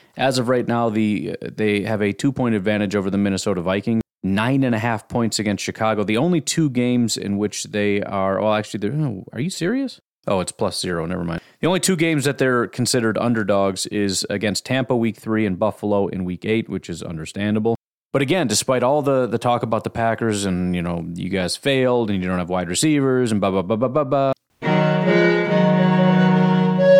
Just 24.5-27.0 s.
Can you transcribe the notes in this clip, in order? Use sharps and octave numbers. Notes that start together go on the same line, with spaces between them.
D#3 F#3 A#4
F3 G#3 B4 C#5
D#3 F#3 D#5
C#5
C#5
B4
A#4
C#5